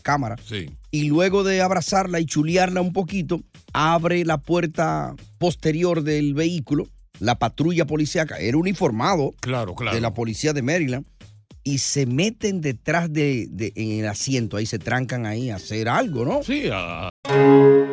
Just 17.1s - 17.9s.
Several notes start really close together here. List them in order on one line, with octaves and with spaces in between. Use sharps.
C#4 C#3 G#3